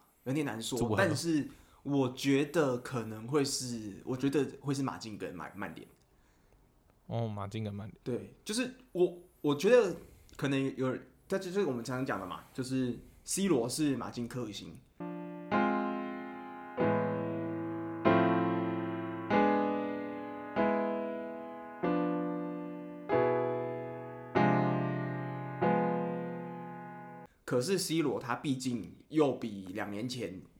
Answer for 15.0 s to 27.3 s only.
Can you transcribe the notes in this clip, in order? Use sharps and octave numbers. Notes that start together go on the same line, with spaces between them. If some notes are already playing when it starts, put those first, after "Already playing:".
Already playing: F3 D4
G#3 C4 F4
A2 E3 G#3 B3
A2 F3 A3 C4 F4
G#3 B3 D4 G#4
G#3 B3 E4
F3 B3 D4
B2 B3 E4 G#4
C3 F3 G#3 D4
F3 G#3 B3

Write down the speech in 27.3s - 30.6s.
可是 C 罗他毕竟又比两年前。